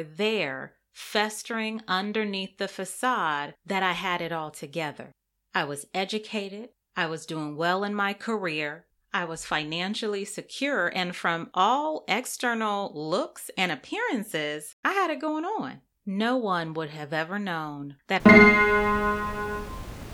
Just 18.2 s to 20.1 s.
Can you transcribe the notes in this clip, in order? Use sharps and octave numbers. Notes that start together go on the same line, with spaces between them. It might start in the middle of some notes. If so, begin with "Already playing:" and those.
G#3 C7